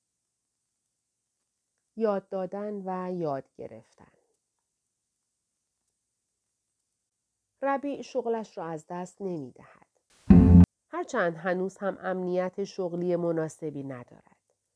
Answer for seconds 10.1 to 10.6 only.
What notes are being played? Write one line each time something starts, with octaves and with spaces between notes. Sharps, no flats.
F2